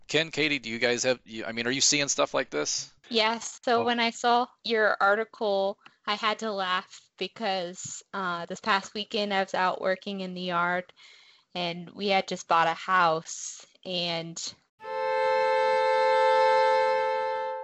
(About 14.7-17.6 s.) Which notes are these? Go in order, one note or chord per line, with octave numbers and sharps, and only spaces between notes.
A4 C5